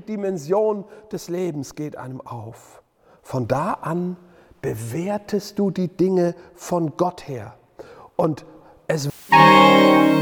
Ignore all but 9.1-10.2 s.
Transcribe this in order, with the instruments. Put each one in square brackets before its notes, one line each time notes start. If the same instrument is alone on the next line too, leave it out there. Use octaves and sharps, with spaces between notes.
[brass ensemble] D#3 G3 C#4 [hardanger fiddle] C5 C#6 [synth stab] G#5 A#5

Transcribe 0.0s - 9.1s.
Dimension des Lebens geht einem auf. Von da an bewertest du die Dinge von Gott her und es